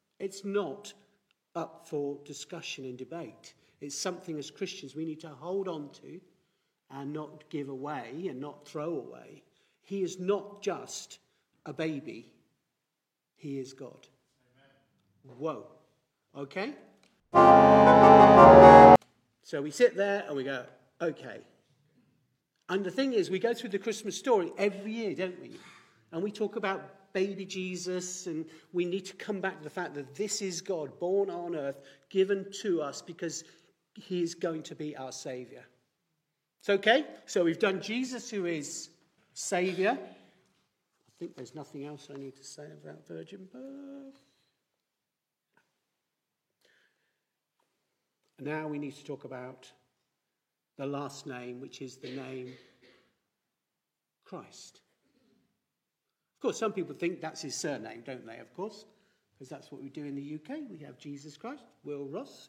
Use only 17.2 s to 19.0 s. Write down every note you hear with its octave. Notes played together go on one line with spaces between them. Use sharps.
F2 C#3 F3 G#3 F4 G4
A4 B4
G4 A4
F#4 G#4
D#2 C#3 F#3 F4 G4
F#4 G#4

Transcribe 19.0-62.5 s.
So we sit there and we go, okay. And the thing is, we go through the Christmas story every year, don't we? And we talk about baby Jesus, and we need to come back to the fact that this is God, born on earth, given to us because he is going to be our Savior. It's okay? So we've done Jesus, who is Savior. I think there's nothing else I need to say about virgin birth. Now we need to talk about the last name, which is the name Christ. Of course, some people think that's his surname, don't they? Of course, because that's what we do in the UK. We have Jesus Christ, Will Ross.